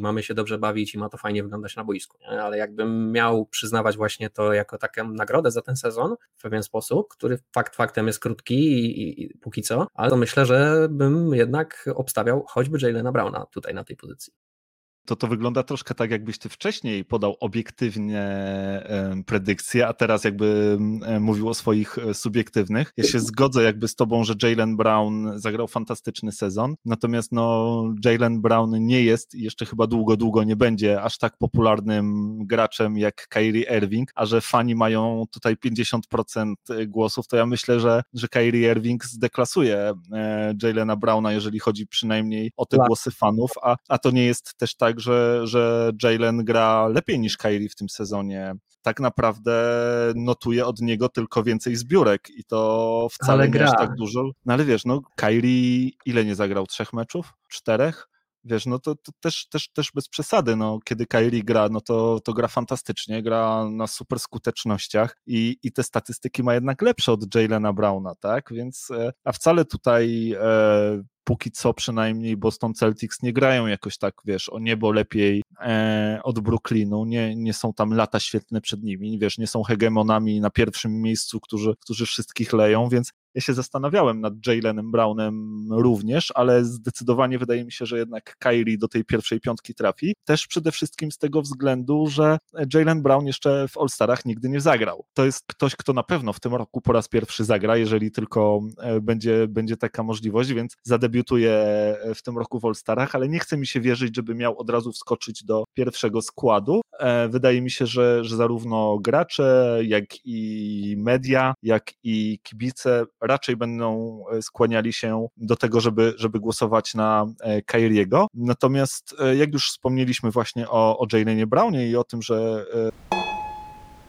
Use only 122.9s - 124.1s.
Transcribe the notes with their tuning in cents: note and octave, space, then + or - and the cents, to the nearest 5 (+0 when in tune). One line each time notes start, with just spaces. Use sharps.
G#5 +40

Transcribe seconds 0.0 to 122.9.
mamy się dobrze bawić i ma to fajnie wyglądać na boisku? Ale jakbym miał przyznawać właśnie to jako taką nagrodę za ten sezon w pewien sposób, który fakt faktem jest krótki i, i póki co, ale to myślę, że bym jednak obstawiał choćby Jalena Browna tutaj na tej pozycji. To to wygląda troszkę tak, jakbyś ty wcześniej podał obiektywnie predykcje, a teraz jakby mówił o swoich e, subiektywnych. Ja się zgodzę jakby z tobą, że Jalen Brown zagrał fantastyczny sezon, natomiast no Jalen Brown nie jest i jeszcze chyba długo, długo nie będzie aż tak popularnym graczem jak Kyrie Irving, a że fani mają tutaj 50% głosów, to ja myślę, że, że Kyrie Irving zdeklasuje e, Jalena Browna, jeżeli chodzi przynajmniej o te tak. głosy fanów, a, a to nie jest też tak, że, że Jalen gra lepiej niż Kyrie w tym sezonie. Tak naprawdę notuje od niego tylko więcej zbiórek i to wcale ale nie gra. aż tak dużo. No ale wiesz, no Kyrie ile nie zagrał? Trzech meczów? Czterech? Wiesz, no to, to, też, też, też bez przesady, no, kiedy Kyrie gra, no to, to gra fantastycznie, gra na super skutecznościach i, i te statystyki ma jednak lepsze od Jalena Browna, tak? Więc, e, a wcale tutaj e, póki co przynajmniej Boston Celtics nie grają jakoś tak, wiesz, o niebo lepiej e, od Brooklynu, nie, nie są tam lata świetne przed nimi, wiesz, nie są hegemonami na pierwszym miejscu, którzy, którzy wszystkich leją, więc ja się zastanawiałem nad Jalenem Brownem również, ale zdecydowanie wydaje mi się, że jednak Kyrie do tej pierwszej piątki trafi. Też przede wszystkim z tego względu, że Jalen Brown jeszcze w All-Starach nigdy nie zagrał. To jest ktoś, kto na pewno w tym roku po raz pierwszy zagra, jeżeli tylko e, będzie, będzie taka możliwość, więc zadebiutuje w tym roku w All-Starach, ale nie chce mi się wierzyć, żeby miał od razu wskoczyć do pierwszego składu. E, wydaje mi się, że, że zarówno gracze, jak i media, jak i kibice raczej będą e, skłaniali się do tego, żeby, żeby głosować na e, Kyriego. Natomiast e, jak już wspomnieliśmy właśnie o, o Jalenie Brownie i o tym, że,